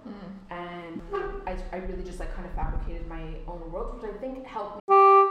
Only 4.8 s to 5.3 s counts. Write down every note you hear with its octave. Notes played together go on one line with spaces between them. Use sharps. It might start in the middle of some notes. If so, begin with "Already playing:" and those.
G4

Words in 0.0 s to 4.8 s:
Mm. and I, I really just like kind of fabricated my own world which i think helped